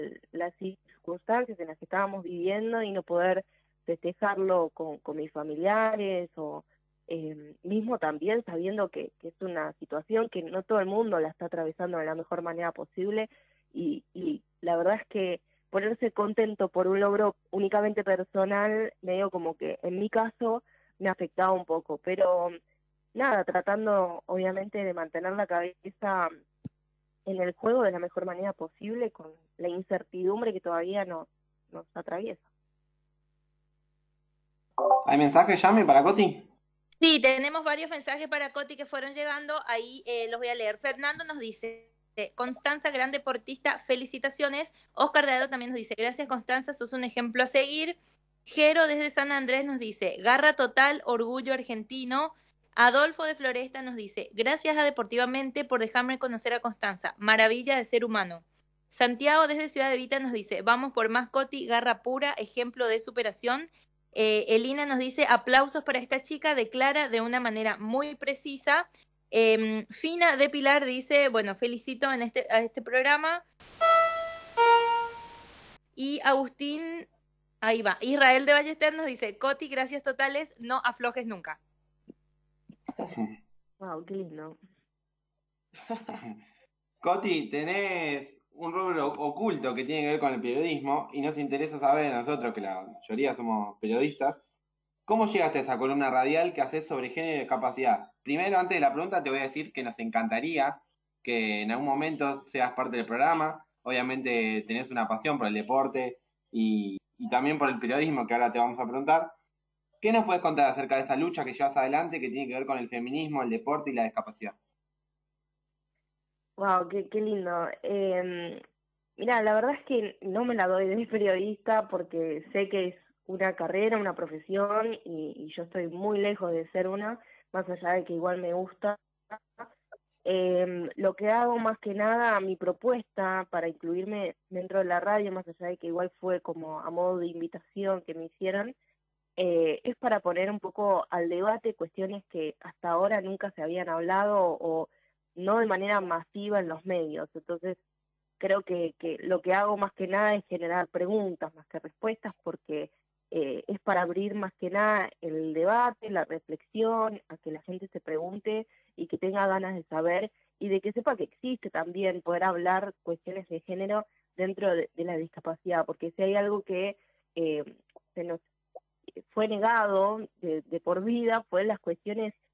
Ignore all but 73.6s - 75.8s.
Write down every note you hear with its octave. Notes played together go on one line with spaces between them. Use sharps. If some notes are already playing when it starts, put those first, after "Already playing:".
E5
A#4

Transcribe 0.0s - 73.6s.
las circunstancias en las que estábamos viviendo y no poder festejarlo con, mis familiares o eh, mismo también sabiendo que, es una situación que no todo el mundo la está atravesando de la mejor manera posible y, y la verdad es que ponerse contento por un logro únicamente personal, medio como que en mi caso me afectaba un poco, pero nada, tratando obviamente de mantener la cabeza en el juego de la mejor manera posible con la incertidumbre que todavía no, nos atraviesa. ¿Hay mensajes, Yami, para Coti? Sí, tenemos varios mensajes para Coti que fueron llegando, ahí eh, los voy a leer. Fernando nos dice, Constanza, gran deportista, felicitaciones. Oscar Dado también nos dice, gracias Constanza, sos un ejemplo a seguir. Jero desde San Andrés nos dice, garra total, orgullo argentino. Adolfo de Floresta nos dice, gracias a Deportivamente por dejarme conocer a Constanza, maravilla de ser humano. Santiago desde Ciudad de Vita nos dice, vamos por Mascoti, garra pura, ejemplo de superación. Eh, Elina nos dice, aplausos para esta chica, declara de una manera muy precisa. Em, Fina de Pilar dice, bueno, felicito en este, a este programa.